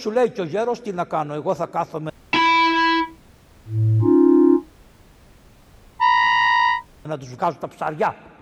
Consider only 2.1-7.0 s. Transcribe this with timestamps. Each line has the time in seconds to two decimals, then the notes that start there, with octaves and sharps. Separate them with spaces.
2.34 E4 B5
3.67 A2
4.02 C#4 D#4 F4
6.01 A#5 B5